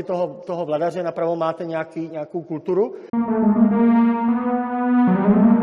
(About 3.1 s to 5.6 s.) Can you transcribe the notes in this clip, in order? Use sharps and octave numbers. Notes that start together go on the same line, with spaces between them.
A#3
A3
G#3
A#3
A#3
B3
F#3
G3
G#3
A3
A#3